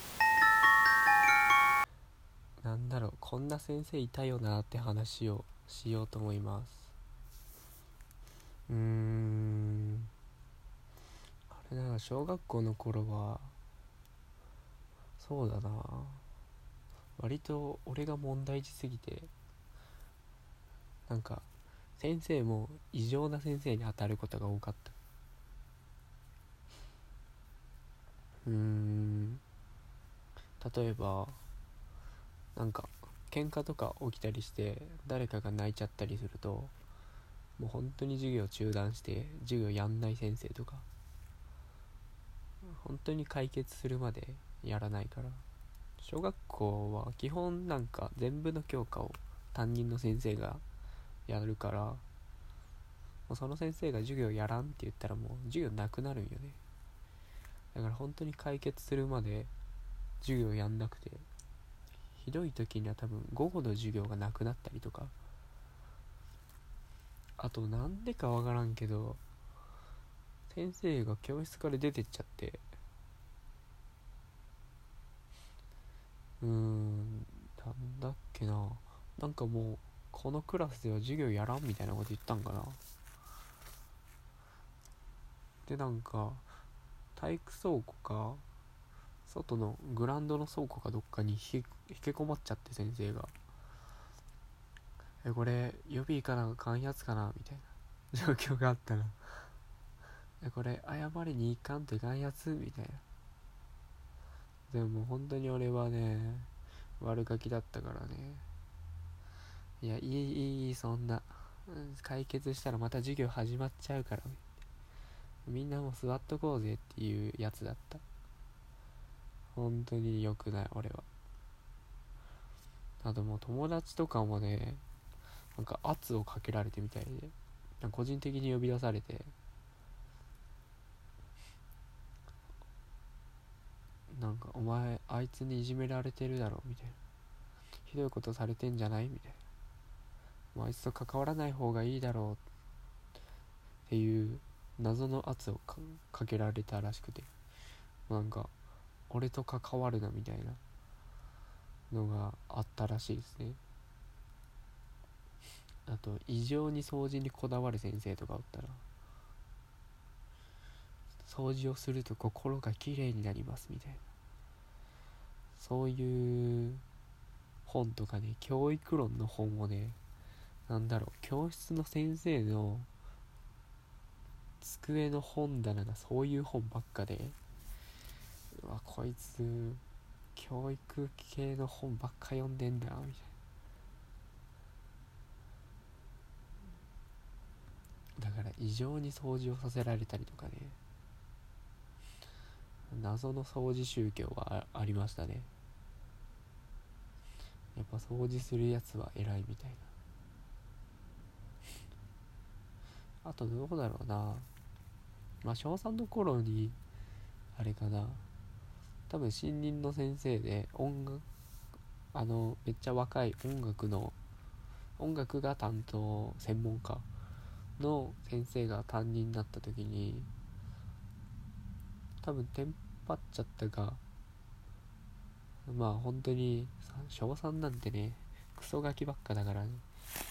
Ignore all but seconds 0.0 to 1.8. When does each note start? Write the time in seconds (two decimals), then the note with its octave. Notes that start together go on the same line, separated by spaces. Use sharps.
0.20 A5 A#6
0.37 A#6
0.42 E6 A6
0.63 C#6 A#6
0.86 G6 A#6
1.06 G#5 A6
1.23 D7
1.28 F6 C#7
1.50 C#6 C#7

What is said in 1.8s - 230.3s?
なんだろうこんな先生いたよなって話をしようと思います。うーん。あれだな小学校の頃はそうだな。割と俺が問題児すぎてなんか先生も異常な先生に当たることが多かった。うん。例えばなんか喧嘩とか起きたりして誰かが泣いちゃったりするともう本当に授業中断して授業やんない先生とか本当に解決するまでやらないから。小学校は基本なんか全部の教科を担任の先生がやるからもうその先生が授業やらんって言ったらもう授業なくなるんよね。だから本当に解決するまで授業やんなくてひどい時には多分午後の授業がなくなったりとかあとなんでかわからんけど先生が教室から出てっちゃってうーんなんだっけななんかもうこのクラスでは授業やらんみたいなこと言ったんかなでなんか体育倉庫か外のグラウンドの倉庫かどっかに引けこもっちゃって先生が「えこれ予備かなかんやつかな?」みたいな 状況があったら「えこれ謝りに行かんといかんやつ?」みたいなでも本当に俺はね悪ガキだったからねいやいいいいそんな。解決したらまた授業始まっちゃうから。みんなもう座っとこうぜっていうやつだった。本当に良くない俺は。あともう友達とかもねなんか圧をかけられてみたいで。個人的に呼び出されて。なんかお前あいつにいじめられてるだろみたいな。ひどいことされてんじゃない？みたいな。もうあいつと関わらない方がいいだろうっていう謎の圧をかけられたらしくて。なんか俺と関わるなみたいなのがあったらしいですね。あと異常に掃除にこだわる先生とかおったら。掃除をすると心がきれいになりますみたいな。そういう本とかね教育論の本をねなんだろう教室の先生の机の本棚がそういう本ばっかでうわこいつ教育系の本ばっか読んでんだみたいな。だから異常に掃除をさせられたりとかね謎の掃除宗教がありましたね。やっぱ掃除するやつは偉いみたいな。あとどうだろうな。まあ小3の頃に あれかな。多分新任の先生で音楽あのめっちゃ若い音楽の音楽が担当専門家の先生が担任になった時に多分テンパっちゃったかまあ本当に 小3なんてね クソガキばっかだからね。